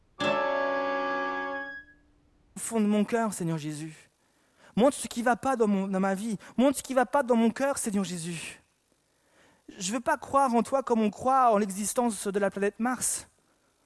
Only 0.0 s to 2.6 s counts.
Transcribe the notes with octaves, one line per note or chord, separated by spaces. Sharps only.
F#3 C#4 D4 E5 D6 G#6